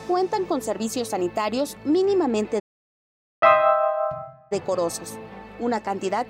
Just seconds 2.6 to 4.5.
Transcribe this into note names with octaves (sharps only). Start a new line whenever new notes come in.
D#5 E5 G5 C6 D#6 E6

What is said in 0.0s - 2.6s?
cuentan con servicios sanitarios mínimamente